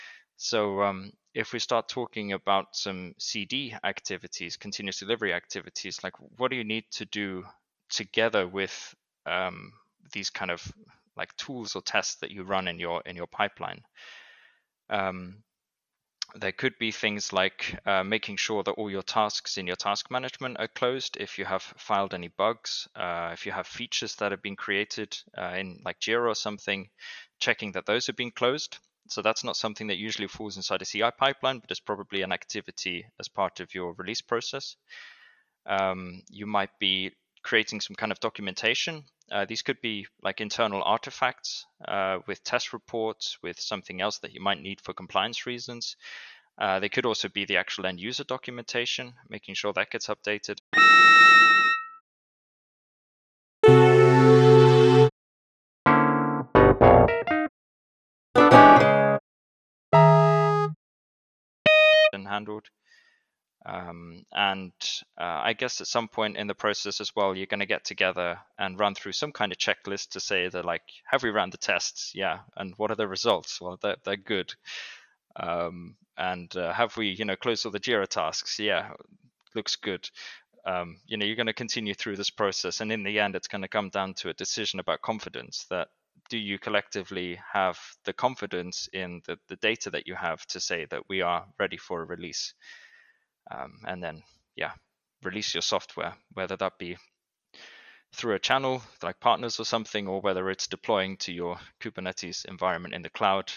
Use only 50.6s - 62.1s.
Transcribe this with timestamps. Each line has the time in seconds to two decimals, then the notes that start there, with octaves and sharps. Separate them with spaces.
50.75 E6 A#6
53.63 C3 F#4 A4
55.86 D3 A#3 C#4 E4 C5 C#5
56.55 G1 B2 B3 D#4 F#5 A#5
56.81 A#1 F2 B2 C#5 F5
57.08 A#4 E5
57.27 D#4 F5
58.35 B3 D4 A4
58.51 E3 G#3 B3 C#4 D4 G4
58.76 C#3 G#3
59.93 D#3 G#4 E5 A#5
61.66 D#5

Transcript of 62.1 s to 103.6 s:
and handled. Um, and uh, I guess at some point in the process as well, you're going to get together and run through some kind of checklist to say that, like, have we ran the tests? Yeah. And what are the results? Well, they're, they're good. Um, and uh, have we, you know, closed all the Jira tasks? Yeah, looks good. Um, you know, you're going to continue through this process, and in the end, it's going to come down to a decision about confidence. That do you collectively have the confidence in the, the data that you have to say that we are ready for a release, um, and then yeah, release your software, whether that be through a channel like partners or something, or whether it's deploying to your Kubernetes environment in the cloud.